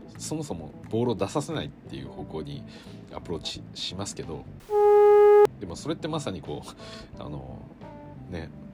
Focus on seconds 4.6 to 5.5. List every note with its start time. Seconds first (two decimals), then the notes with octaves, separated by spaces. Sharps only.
4.71 G#4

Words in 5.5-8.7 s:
でもそれってまさにこうあのね